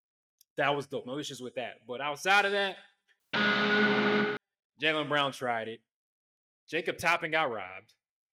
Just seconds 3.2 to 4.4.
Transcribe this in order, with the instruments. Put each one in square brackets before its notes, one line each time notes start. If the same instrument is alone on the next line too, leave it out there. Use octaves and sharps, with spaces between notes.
[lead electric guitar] C2 G#3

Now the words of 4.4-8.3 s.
Jaylen Brown tried it. Jacob Toppin got robbed.